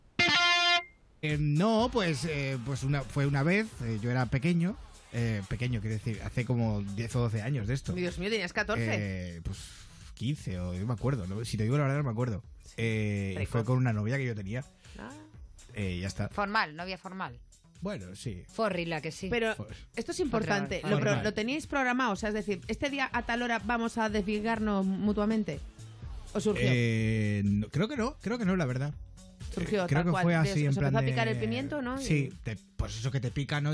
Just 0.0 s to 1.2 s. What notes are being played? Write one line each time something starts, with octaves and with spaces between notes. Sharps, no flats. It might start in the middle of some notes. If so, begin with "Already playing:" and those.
F4
D4
F4